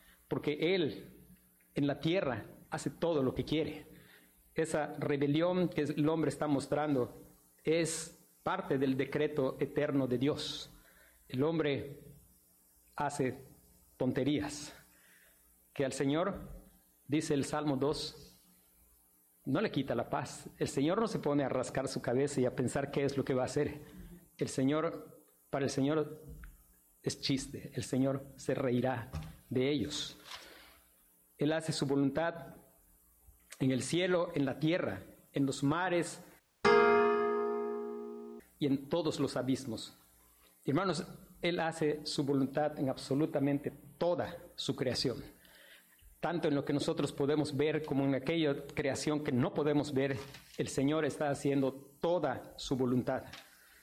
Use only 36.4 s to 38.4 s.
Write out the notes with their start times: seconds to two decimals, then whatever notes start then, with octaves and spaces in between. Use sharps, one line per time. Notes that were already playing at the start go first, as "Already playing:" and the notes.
36.65 A#3 F4 G#4